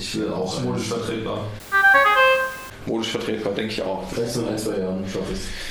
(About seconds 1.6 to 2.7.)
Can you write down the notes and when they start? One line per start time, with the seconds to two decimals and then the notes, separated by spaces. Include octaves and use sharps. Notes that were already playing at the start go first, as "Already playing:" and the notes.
1.72 G4
1.83 G5
1.94 C#5
2.05 G#4
2.16 C5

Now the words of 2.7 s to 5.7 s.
Modisch vertretbar, denke ich auch. Vielleicht so in ein, zwei Jahren schaffe ich